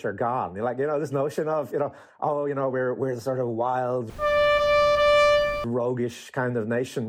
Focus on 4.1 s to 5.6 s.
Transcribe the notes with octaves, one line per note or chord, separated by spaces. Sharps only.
D5
D5
D5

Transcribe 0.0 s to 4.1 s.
are gone. Like you know, this notion of you know, oh, you know, we're we're sort of wild,